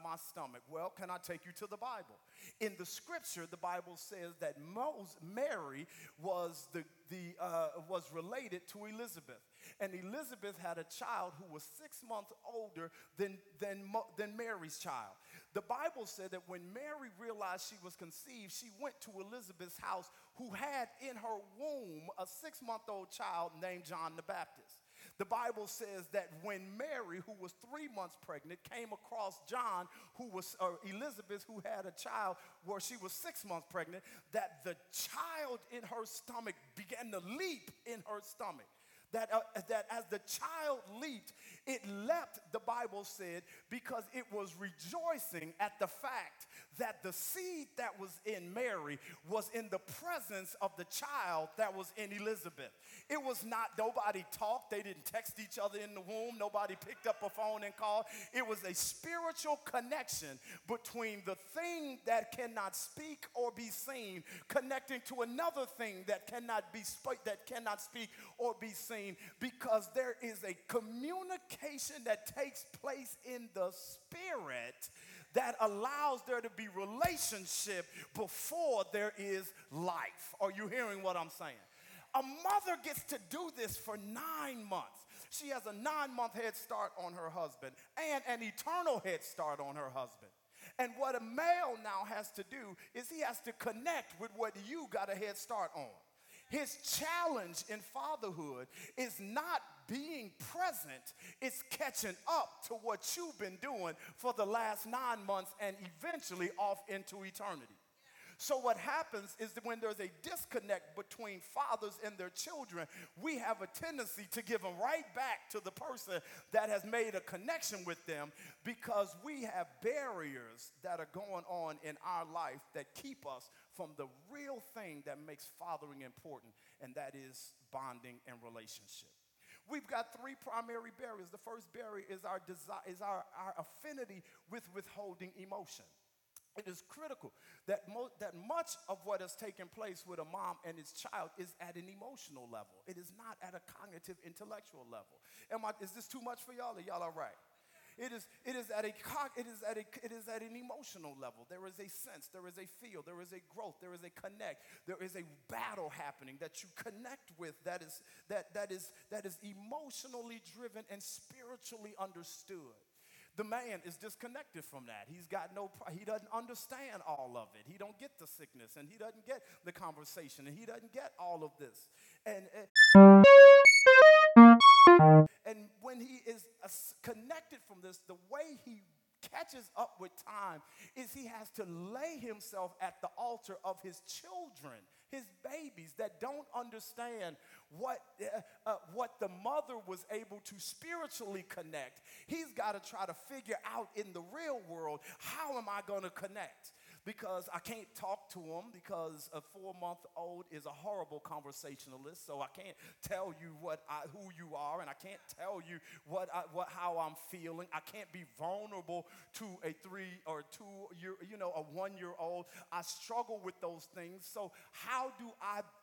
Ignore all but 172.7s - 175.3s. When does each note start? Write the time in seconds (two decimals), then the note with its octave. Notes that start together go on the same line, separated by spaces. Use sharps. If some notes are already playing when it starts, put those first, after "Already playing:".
172.76 A6
172.95 G3
173.24 C#5
173.65 C#7
173.86 C5
174.02 D#5
174.36 A#3
174.60 C#6
174.87 F4
174.99 D#3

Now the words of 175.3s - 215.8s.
and, when he is connected from this, the way he catches up with time is he has to lay himself at the altar of his children, his babies that don't understand what, uh, uh, what the mother was able to spiritually connect. He's got to try to figure out in the real world how am I going to connect? Because I can't talk to them because a four month old is a horrible conversationalist. So I can't tell you what I, who you are, and I can't tell you what, I, what how I'm feeling. I can't be vulnerable to a three or two year, you know, a one year old. I struggle with those things. So how do I